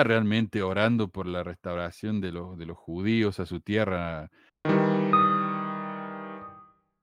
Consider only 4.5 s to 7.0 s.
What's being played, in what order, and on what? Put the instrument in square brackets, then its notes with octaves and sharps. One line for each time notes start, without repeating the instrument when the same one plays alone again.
[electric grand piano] D#3 E3 G3
[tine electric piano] D#6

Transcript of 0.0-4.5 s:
realmente orando por la restauración de los, de los judíos a su tierra